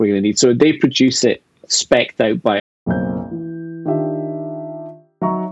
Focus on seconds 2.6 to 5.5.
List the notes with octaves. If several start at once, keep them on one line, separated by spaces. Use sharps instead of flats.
F#1 B1 C4 G6
E3
D#3 D4 F4 G4 E5
F#3 D#4 E5 A#5 C#6